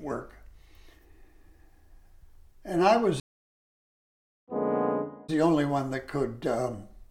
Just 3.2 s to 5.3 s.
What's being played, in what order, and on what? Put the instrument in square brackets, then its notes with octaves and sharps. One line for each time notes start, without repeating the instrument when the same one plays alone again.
[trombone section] F2 D3 G#3 A#3 B3 C#4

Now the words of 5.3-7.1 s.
the only one that could um,